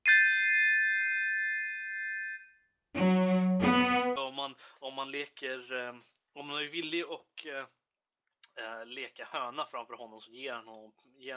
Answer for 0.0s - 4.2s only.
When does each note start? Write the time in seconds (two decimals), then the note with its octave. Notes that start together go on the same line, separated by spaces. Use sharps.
0.06 G6 A6 C7 D#7
2.95 F#3
3.62 B3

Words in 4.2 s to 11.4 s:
Om man, om man leker, äh, om man är villig och äh, leka höna framför honom så ger han, honom, ger